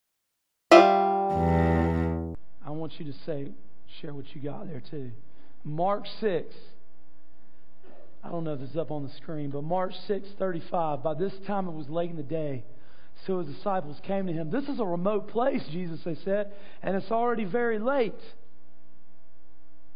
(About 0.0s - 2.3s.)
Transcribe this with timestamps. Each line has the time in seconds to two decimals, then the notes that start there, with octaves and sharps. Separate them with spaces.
0.71 G3 F4 E5
1.34 E2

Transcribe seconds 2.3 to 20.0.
I want you to say, share what you got there too. Mark 6. I don't know if it's up on the screen, but Mark 6:35. By this time it was late in the day, so his disciples came to him. This is a remote place, Jesus they said, and it's already very late.